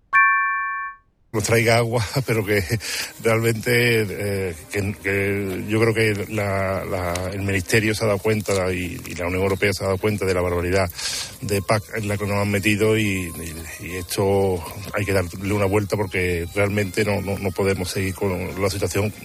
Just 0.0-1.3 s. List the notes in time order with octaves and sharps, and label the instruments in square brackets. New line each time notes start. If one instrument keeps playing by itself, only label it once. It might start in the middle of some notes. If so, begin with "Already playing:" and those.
[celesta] C#6 G6 A6 D7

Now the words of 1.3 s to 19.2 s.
nos traiga agua, pero que realmente eh, que, yo creo que el Ministerio se ha dado cuenta y, la Unión Europea se ha dado cuenta de la barbaridad de PAC en la que nos han metido y, esto hay que darle una vuelta porque realmente no, no, podemos seguir con la situación